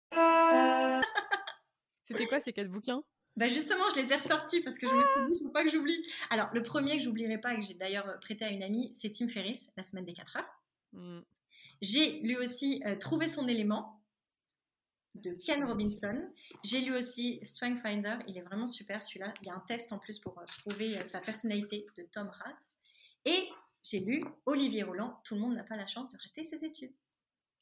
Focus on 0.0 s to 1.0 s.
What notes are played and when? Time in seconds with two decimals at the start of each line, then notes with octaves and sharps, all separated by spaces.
0.14 E4
0.55 C4